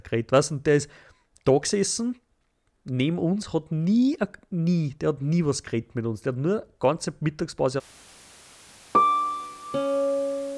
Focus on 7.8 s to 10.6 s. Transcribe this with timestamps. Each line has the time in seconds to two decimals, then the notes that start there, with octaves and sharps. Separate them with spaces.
8.95 D6
9.74 C#4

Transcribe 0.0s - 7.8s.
geredet. Weißt du, und der ist da gesessen, neben uns, hat nie, nie, der hat nie was geredet mit uns. Der hat nur ganze Mittagspause